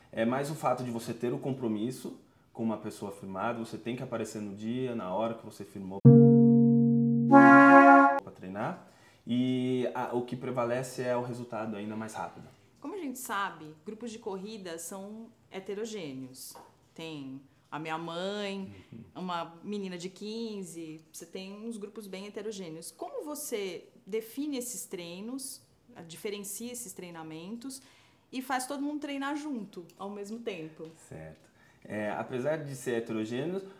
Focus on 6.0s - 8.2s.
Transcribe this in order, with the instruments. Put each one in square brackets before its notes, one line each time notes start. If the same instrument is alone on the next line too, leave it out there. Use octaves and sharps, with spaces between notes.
[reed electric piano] C#3 A#3
[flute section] C#4 F4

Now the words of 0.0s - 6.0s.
É mais o fato de você ter o compromisso com uma pessoa firmada, você tem que aparecer no dia, na hora que você firmou